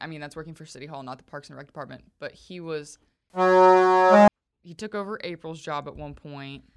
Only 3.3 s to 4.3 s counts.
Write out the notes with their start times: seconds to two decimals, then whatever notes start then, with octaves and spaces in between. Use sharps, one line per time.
3.36 F#3
4.11 G#3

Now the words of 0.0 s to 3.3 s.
I mean, that's working for City Hall, not the Parks and Rec department. But he was,